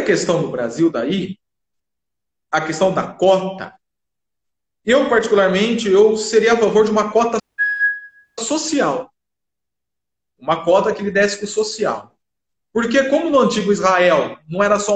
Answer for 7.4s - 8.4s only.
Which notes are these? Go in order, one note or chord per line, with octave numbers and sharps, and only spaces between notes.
G#6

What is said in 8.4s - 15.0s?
social. Uma cota que lhe desse para o social. Porque como no antigo Israel não era só